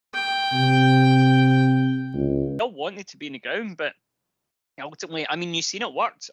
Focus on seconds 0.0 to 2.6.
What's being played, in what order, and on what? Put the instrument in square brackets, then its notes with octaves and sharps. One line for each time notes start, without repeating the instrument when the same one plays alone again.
[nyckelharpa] G5
[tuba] C3
C#2